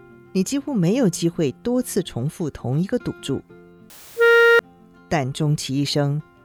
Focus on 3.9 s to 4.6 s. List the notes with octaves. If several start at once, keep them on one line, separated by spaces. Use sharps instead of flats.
A#4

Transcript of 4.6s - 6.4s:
但终其一生，